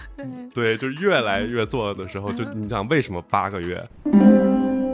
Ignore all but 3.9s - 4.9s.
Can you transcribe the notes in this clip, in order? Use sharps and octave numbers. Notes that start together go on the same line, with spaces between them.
D4
G3
C4